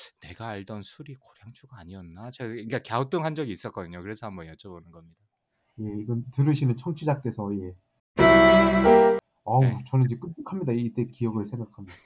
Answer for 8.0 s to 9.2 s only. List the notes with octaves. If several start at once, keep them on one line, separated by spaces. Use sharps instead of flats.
C2 F#3 G3 E4
A#3 G4 A#4